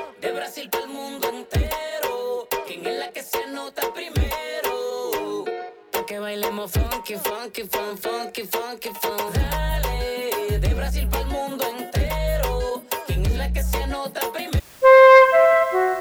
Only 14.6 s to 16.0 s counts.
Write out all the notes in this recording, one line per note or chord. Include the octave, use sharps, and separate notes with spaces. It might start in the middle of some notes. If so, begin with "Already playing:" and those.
C5
E5
F#4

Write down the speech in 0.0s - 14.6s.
de Brasil para el mundo entero. ¿Quién es la que se anota primero? Que bailemos funky, funky, fun, funky, funky, fun. Dale,